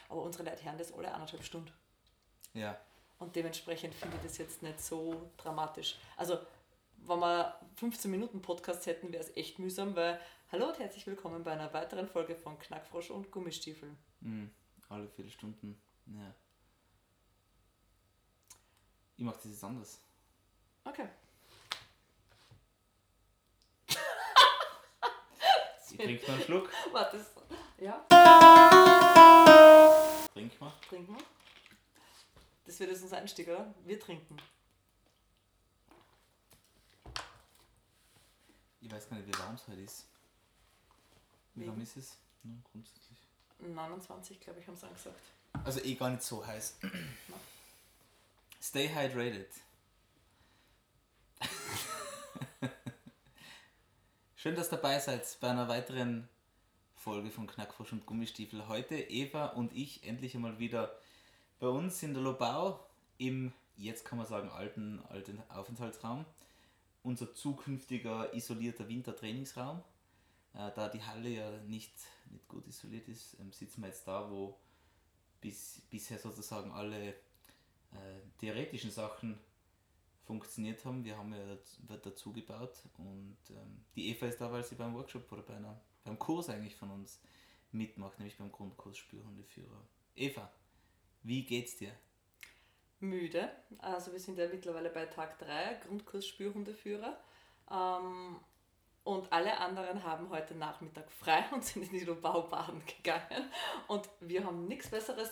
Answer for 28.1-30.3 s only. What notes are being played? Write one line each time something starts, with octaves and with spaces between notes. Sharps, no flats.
F4
E4
E4
F4
F#4
F4
F4
E4
D#4